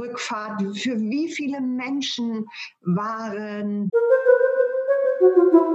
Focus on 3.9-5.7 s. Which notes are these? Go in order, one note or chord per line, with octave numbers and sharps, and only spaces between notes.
A#4
C5
B4
C5
C5
C#5
C5
F#4
F4
E4